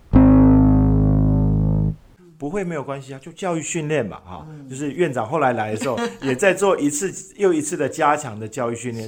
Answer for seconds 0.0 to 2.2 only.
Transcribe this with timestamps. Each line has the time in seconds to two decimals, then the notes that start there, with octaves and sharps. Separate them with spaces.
0.13 G#1 C4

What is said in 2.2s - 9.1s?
不会没有关系啊，就教育训练嘛，哈、就是院长后来来的时候， 也在做一次又一次的加强的教育训练。